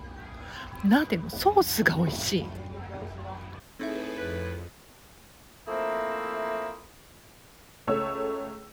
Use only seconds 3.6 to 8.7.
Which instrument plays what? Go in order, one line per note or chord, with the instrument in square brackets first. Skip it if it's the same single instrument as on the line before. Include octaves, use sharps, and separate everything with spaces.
[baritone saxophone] A2 [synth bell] C4 D#4 E5 [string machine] G#4 A4 B4
[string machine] F2 [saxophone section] B4
[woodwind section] F3 A3 A#3 C4 D#4 E4
[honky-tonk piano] C#2 A3 C#5 E6